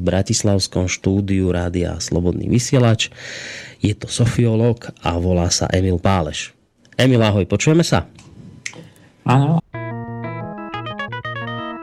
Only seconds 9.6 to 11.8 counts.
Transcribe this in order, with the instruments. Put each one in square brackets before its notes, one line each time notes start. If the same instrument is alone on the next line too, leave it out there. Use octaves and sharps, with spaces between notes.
[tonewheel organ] A#2 [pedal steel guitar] E4
[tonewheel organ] A#3
A#2
[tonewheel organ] E3 [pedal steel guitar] E4
[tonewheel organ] G#3
E4
[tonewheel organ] A#2 [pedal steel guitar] G#4
[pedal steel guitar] D#5
[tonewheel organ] G#3
[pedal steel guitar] C#5
[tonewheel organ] A#2 [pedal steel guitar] B4
[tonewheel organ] A#2 [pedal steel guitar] D#5
[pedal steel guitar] C#5
[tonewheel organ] A#3
[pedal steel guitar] D#5
[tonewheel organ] E4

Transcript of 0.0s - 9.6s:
Bratislavskom štúdiu Rádia Slobodný vysielač. Je to sofiológ a volá sa Emil Páleš. Emil, ahoj, počujeme sa? Áno,